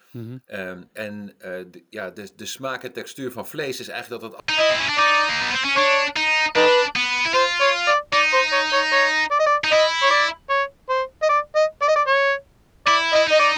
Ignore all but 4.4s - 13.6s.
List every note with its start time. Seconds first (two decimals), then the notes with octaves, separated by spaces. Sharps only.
4.49 D#4
4.58 E4 D#5
4.70 C4
4.80 C#4
4.89 D4
4.98 D#4 D5
5.29 A#3
5.42 B3
5.53 C4
5.65 C#4
5.77 D4 C#5
6.17 D#4
6.56 D4 D#4 B4
6.96 B3
7.25 E4
7.34 F4 C5
7.61 C#5
7.88 D5
8.13 D#4 D5
8.34 C5
8.53 C#5
8.73 C#5
8.93 C#5
9.31 D5
9.40 D#5
9.46 D5
9.64 D#4
9.72 E4 D#5
10.03 C#5
10.11 D5
10.50 C#5
10.90 C5
11.23 D#5
11.29 D5
11.56 D#5
11.82 D5
11.88 D#5
11.96 D5
12.08 C#5
12.87 E4 D5
13.13 E4 D#5
13.27 D#4
13.32 D#5
13.40 D5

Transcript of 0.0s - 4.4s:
Mm -hmm. en uh, de, ja, de, de smaak en textuur van vlees is eigenlijk dat het